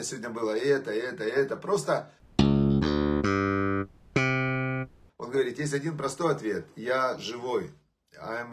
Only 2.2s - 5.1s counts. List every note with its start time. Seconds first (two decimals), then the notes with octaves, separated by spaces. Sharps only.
2.39 C#2
2.82 D2
3.24 G2
4.16 C3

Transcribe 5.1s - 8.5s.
он говорит, есть один простой ответ. Я живой. I'm